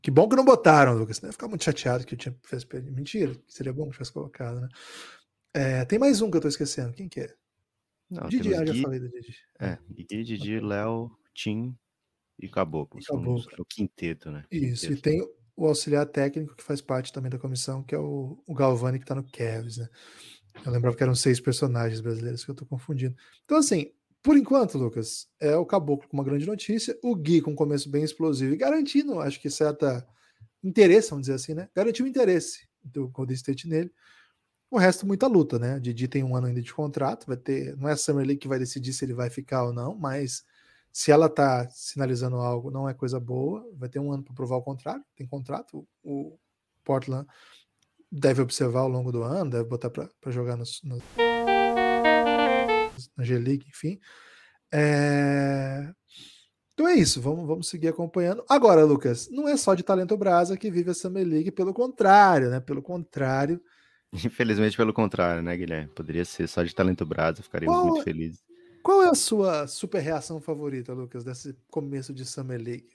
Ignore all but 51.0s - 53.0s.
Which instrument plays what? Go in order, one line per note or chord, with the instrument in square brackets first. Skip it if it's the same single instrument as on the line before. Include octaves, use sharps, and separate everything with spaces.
[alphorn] A#3 [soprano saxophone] A#4
[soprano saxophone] G4
F#4
D#4
D4
D4
C4
A4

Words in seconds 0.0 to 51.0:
Que bom que não botaram, Lucas. Né? Ficar muito chateado que o time fez. Mentira, seria bom que tivesse colocado, né? É, tem mais um que eu tô esquecendo. Quem que é? Não, Didi, ah, já falei do Didi. É, Didi, Didi, Léo, Tim, e Caboclo. E Caboclo. o quinteto, né? Isso, quinteto. e tem o auxiliar técnico que faz parte também da comissão, que é o, o Galvani, que está no Cavs, né? Eu lembrava que eram seis personagens brasileiros que eu tô confundindo. Então, assim, por enquanto, Lucas, é o Caboclo com uma grande notícia, o Gui com um começo bem explosivo e garantindo, acho que certa interesse, vamos dizer assim, né? Garantiu o interesse do Golden State nele. O resto, muita luta, né? Didi tem um ano ainda de contrato, vai ter. Não é a Summer League que vai decidir se ele vai ficar ou não, mas se ela tá sinalizando algo, não é coisa boa, vai ter um ano para provar o contrário. Tem contrato, o Portland deve observar ao longo do ano, deve botar para jogar nos,